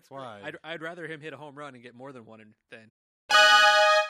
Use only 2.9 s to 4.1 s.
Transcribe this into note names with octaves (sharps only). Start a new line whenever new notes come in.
D#5 G#5 D#6 F#6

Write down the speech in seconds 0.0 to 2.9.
fly. I'd, I'd rather him hit a home run and get more than one and, than